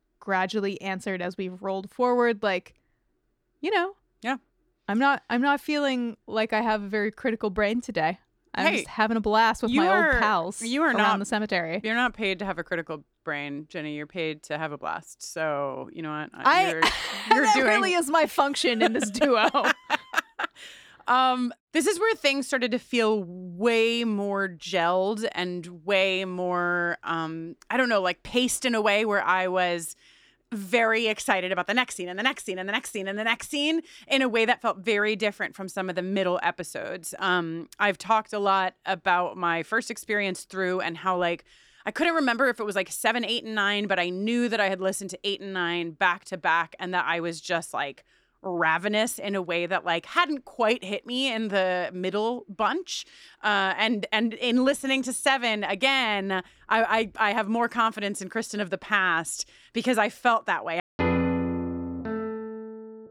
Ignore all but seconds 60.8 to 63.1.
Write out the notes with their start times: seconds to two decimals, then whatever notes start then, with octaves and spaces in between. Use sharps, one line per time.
60.99 F2 D4 G#4 B4
62.05 A3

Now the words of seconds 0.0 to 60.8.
gradually answered as we've rolled forward like you know Yeah. i'm not i'm not feeling like i have a very critical brain today i'm Hey, just having a blast with my are- old pals you are around not- the cemetery You're not paid to have a critical brain, Jenny. You're paid to have a blast. So, you know what? I- You're, you're that doing really is my function in this duo Um, this is where things started to feel way more gelled and way more, um, I don't know, like paced in a way where I was very excited about the next scene and the next scene and the next scene and the next scene in a way that felt very different from some of the middle episodes. Um, I've talked a lot about my first experience through and how like I couldn't remember if it was like seven, eight, and nine, but I knew that I had listened to eight and nine back to back and that I was just like ravenous in a way that like hadn't quite hit me in the middle bunch. Uh and and in listening to seven again I, I i have more confidence in kristin of the past because i felt that way.